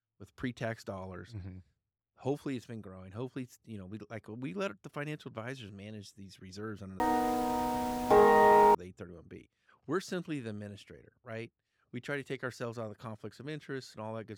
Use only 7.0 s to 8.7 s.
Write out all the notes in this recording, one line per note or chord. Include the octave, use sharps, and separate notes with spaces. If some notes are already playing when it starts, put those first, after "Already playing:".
Already playing: B3 D#4 A#4
D#3 G#3 D#4 A#4